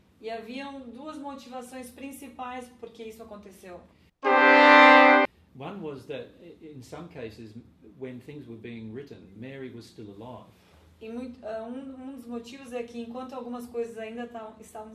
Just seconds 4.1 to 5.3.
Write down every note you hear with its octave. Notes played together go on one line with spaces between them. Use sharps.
B3 C4 D4 G4 C5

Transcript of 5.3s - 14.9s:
One was that in some cases, when things were being written, Mary was still alive. E muito, ah, um, um dos motivos é que enquanto algumas coisas ainda tavam- estavam